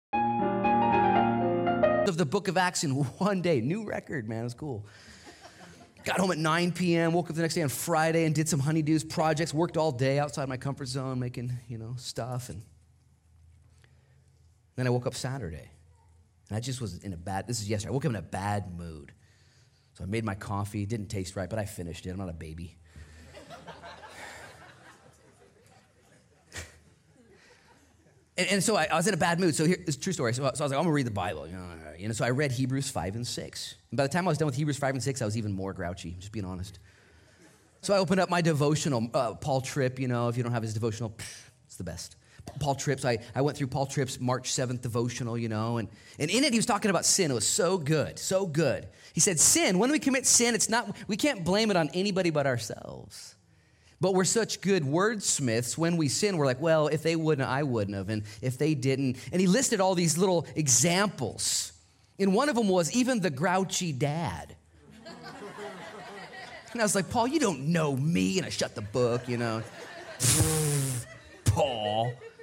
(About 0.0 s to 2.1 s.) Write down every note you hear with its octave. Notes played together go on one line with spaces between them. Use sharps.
A#2 G#5
G3 D4 F4
A#2 G#5
A#5
G3 D4 F4 G#5
G5
A#2 F5
F3 C4
A#2 F5
D#5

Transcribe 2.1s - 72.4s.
of the book of Acts in one day. New record, man. It was cool. Got home at 9 p.m., woke up the next day on Friday and did some honeydews projects, worked all day outside my comfort zone, making, you know, stuff. And then I woke up Saturday. And I just was in a bad, this is yesterday, I woke up in a bad mood. So I made my coffee, didn't taste right, but I finished it. I'm not a baby. And, and, so I, I, was in a bad mood. So here, it's true story. So, so, I was like, I'm gonna read the Bible. You know, you know, so I read Hebrews 5 and 6. And by the time I was done with Hebrews 5 and 6, I was even more grouchy, just being honest. So I opened up my devotional, uh, Paul Tripp, you know, if you don't have his devotional, pff, it's the best. Paul Tripp's, I, I went through Paul Tripp's March 7th devotional, you know, and, and in it he was talking about sin. It was so good, so good. He said, Sin, when we commit sin, it's not, we can't blame it on anybody but ourselves. But we're such good wordsmiths when we sin, we're like, well, if they wouldn't, I wouldn't have. And if they didn't. And he listed all these little examples. And one of them was even the grouchy dad. and I was like, Paul, you don't know me. And I shut the book, you know. Paul.